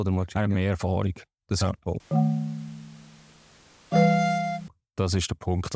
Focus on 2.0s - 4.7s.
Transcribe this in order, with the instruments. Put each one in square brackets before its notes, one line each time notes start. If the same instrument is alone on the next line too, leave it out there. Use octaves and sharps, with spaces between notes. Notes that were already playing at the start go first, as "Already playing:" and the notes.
[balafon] D#3 A3 F#5
[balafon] E3 G3 B4 [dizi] F5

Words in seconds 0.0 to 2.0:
Oder er hat mehr Erfahrung. Das, ja.